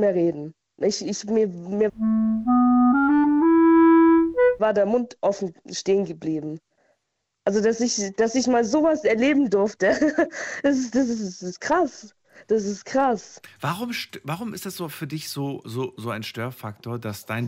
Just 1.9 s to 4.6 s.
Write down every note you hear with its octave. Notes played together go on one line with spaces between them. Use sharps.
A3
B3
C#4
D4
D4
E4
B4